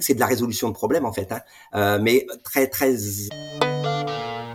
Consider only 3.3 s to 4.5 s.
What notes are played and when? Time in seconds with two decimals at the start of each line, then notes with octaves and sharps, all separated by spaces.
3.31 D3 D#5
3.61 B3 D#5
3.84 D4 A4 F5
4.07 A#2